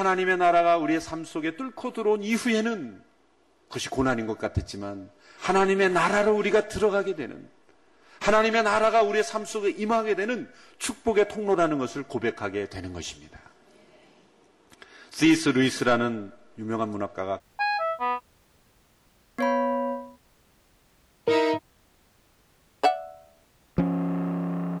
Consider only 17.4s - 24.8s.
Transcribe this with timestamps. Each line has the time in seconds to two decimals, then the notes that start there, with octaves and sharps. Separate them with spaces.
17.60 G#5
17.79 E5
18.00 B3
19.38 B3 C#5 B5
21.28 D#4 E4 A#4 E5
22.83 D5 E5 F#5
23.78 F3 C#4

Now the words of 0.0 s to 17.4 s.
하나님의 나라가 우리의 삶 속에 뚫고 들어온 이후에는 그것이 고난인 것 같았지만 하나님의 나라로 우리가 들어가게 되는 하나님의 나라가 우리의 삶 속에 임하게 되는 축복의 통로라는 것을 고백하게 되는 것입니다. 시스 루이스라는 유명한 문학가가